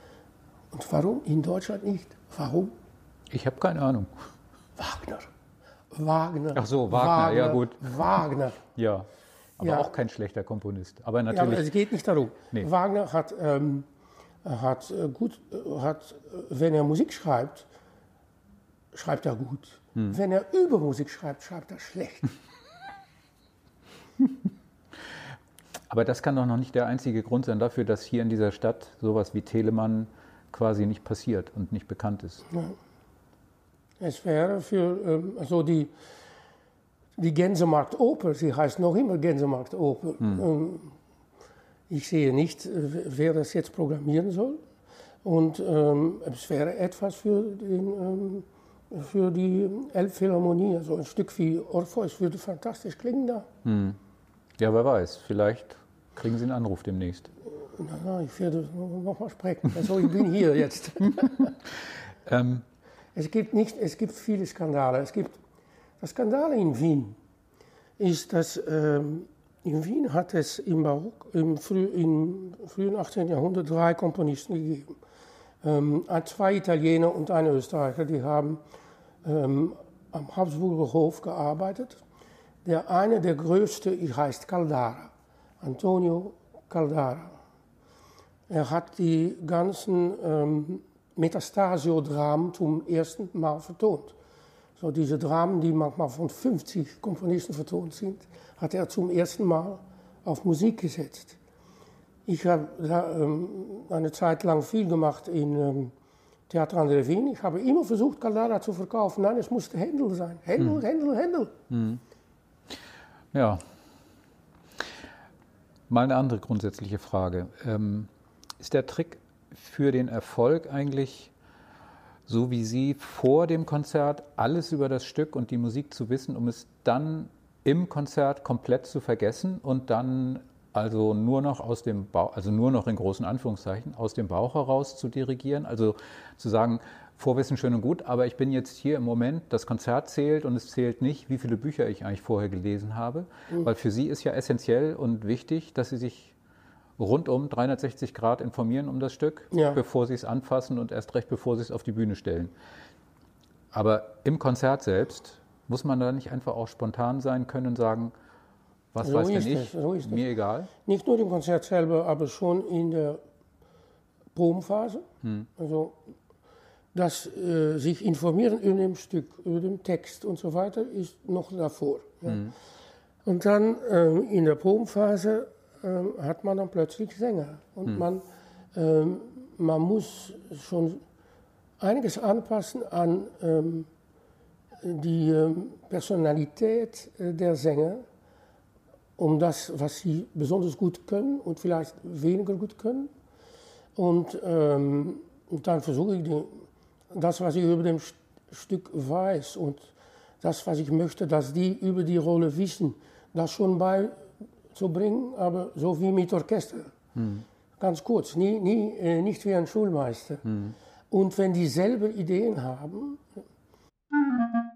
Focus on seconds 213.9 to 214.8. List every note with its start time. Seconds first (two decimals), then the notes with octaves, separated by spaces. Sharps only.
214.13 D4
214.21 C#4
214.30 B3
214.38 A#3
214.54 A#3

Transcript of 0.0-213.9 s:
Und warum in Deutschland nicht? Warum? Ich habe keine Ahnung. Wagner. Wagner. Ach so, Wagner, ja gut. Wagner. Ja, aber Ja. auch kein schlechter Komponist. Aber Ja, aber natürlich, es geht nicht darum. Nee. Wagner hat, ähm, hat äh, gut, äh, hat, äh, wenn er Musik schreibt, schreibt er gut. Hm. Wenn er über Musik schreibt, schreibt er schlecht. aber das kann doch noch nicht der einzige Grund sein dafür, dass hier in dieser Stadt sowas wie Telemann quasi nicht passiert und nicht bekannt ist. Es wäre für ähm, also die, die Gänsemarktoper, sie heißt noch immer Gänsemarktoper. Ähm, ich sehe nicht, äh, wer das jetzt programmieren soll. Und ähm, es wäre etwas für, den, ähm, für die Elbphilharmonie. Also ein Stück wie Orpheus würde fantastisch klingen da. Ja, wer weiß, vielleicht kriegen Sie einen Anruf demnächst. Na, na, ich werde noch mal sprechen. Also ich bin hier jetzt. Ähm, Es gibt, nicht, es gibt viele Skandale. Es gibt, das Skandal in Wien ist, dass ähm, in Wien hat es im, Barock, im, früh, im frühen 18. Jahrhundert drei Komponisten gegeben. Ähm, zwei Italiener und ein Österreicher, die haben ähm, am Habsburger Hof gearbeitet. Der eine, der größte, heißt Caldara, Antonio Caldara. Er hat die ganzen ähm, Metastasio-Dramen zum ersten Mal vertont. So diese Dramen, die manchmal von 50 Komponisten vertont sind, hat er zum ersten Mal auf Musik gesetzt. Ich habe ähm, eine Zeit lang viel gemacht in ähm, Theater an der Wien. Ich habe immer versucht, Caldara zu verkaufen. Nein, es musste Händel sein. Händel, Händel, Händel. ja. Mal eine andere grundsätzliche Frage. Ähm, ist der Trick für den Erfolg eigentlich, so wie Sie vor dem Konzert alles über das Stück und die Musik zu wissen, um es dann im Konzert komplett zu vergessen und dann also nur noch aus dem Bauch, also nur noch in großen Anführungszeichen, aus dem Bauch heraus zu dirigieren, also zu sagen, Vorwissen schön und gut, aber ich bin jetzt hier im Moment, das Konzert zählt und es zählt nicht, wie viele Bücher ich eigentlich vorher gelesen habe, mhm. weil für Sie ist ja essentiell und wichtig, dass Sie sich rundum 360 Grad informieren um das Stück, ja. bevor Sie es anfassen und erst recht, bevor Sie es auf die Bühne stellen. Aber im Konzert selbst muss man da nicht einfach auch spontan sein können und sagen, was so weiß denn ich? So Mir egal. Nicht nur im Konzert selber, aber schon in der Probenphase. Hm. Also das äh, sich informieren über dem Stück, über den Text und so weiter, ist noch davor. Ja. Hm. Und dann äh, in der Probenphase äh, hat man dann plötzlich Sänger. Und hm. man, ähm, man muss schon einiges anpassen an ähm, die ähm, Personalität äh, der Sänger um das, was sie besonders gut können und vielleicht weniger gut können. Und, ähm, und dann versuche ich die, das, was ich über dem Stück weiß und das, was ich möchte, dass die über die Rolle wissen, das schon beizubringen, aber so wie mit Orchester. Hm. Ganz kurz, nie, nie, äh, nicht wie ein Schulmeister. Hm. Und wenn die selber Ideen haben,